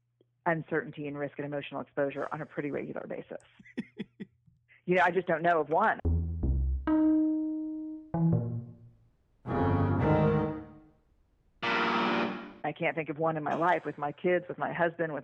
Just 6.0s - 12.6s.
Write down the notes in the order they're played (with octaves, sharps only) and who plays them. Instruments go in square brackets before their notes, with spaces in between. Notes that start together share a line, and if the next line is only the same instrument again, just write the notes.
[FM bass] E2
C2
D#4
E3
A#2
[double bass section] G1 F2 C#3
D2 G#2 D3 D#3
[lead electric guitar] G2 A#2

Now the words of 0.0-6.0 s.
uncertainty and risk and emotional exposure on a pretty regular basis. you know, I just don't know of one.